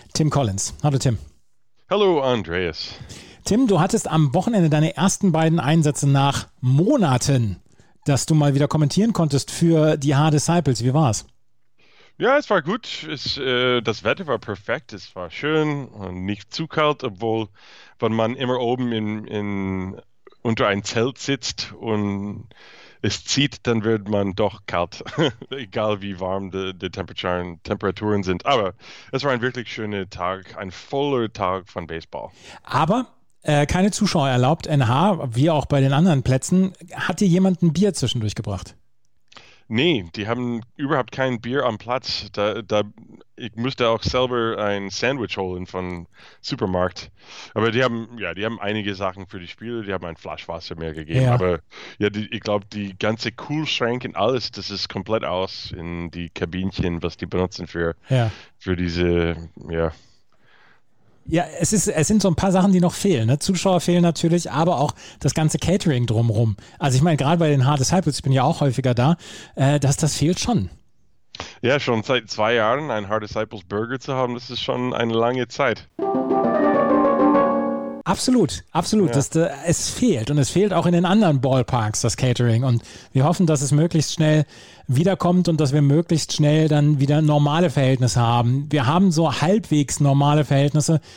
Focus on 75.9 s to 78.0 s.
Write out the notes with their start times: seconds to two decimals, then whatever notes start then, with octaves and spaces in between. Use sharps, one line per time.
75.99 E4 G4
76.15 C4
76.30 E4 G4
76.44 A#3 D5
76.54 D#5
76.59 D4 G4 D5
76.74 A#3 C#5
76.89 D4 G4 C5
77.04 A#3 C#5
77.19 D4 G4 C5
77.34 A#3 C#5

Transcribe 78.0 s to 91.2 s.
Absolut, absolut. Ja. Das, äh, es fehlt und es fehlt auch in den anderen Ballparks das Catering und wir hoffen, dass es möglichst schnell wiederkommt und dass wir möglichst schnell dann wieder normale Verhältnisse haben. Wir haben so halbwegs normale Verhältnisse,